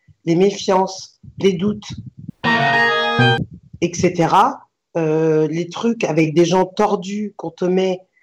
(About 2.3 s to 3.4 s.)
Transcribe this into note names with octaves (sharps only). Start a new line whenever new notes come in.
E3 A3 A#3 A#5
C#3 F#5 A#5
G#4 G#5 A#5
D#5
B2 G5